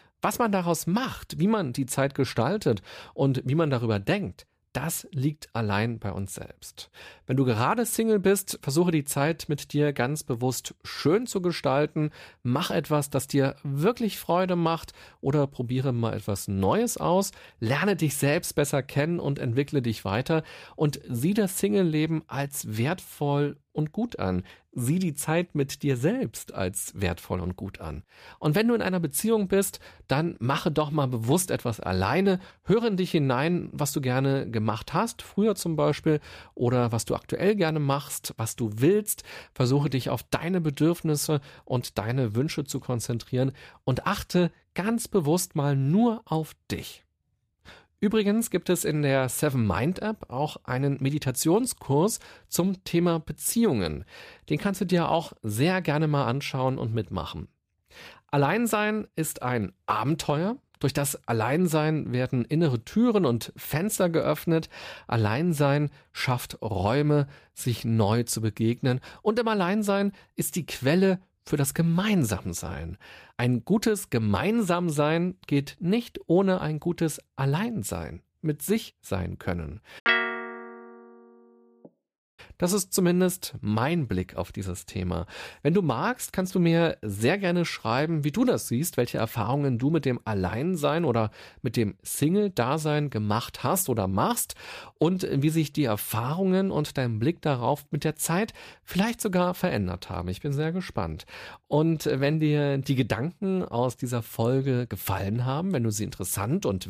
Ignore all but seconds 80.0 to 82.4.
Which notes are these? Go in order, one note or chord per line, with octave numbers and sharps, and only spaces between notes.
A#3 F#4 E5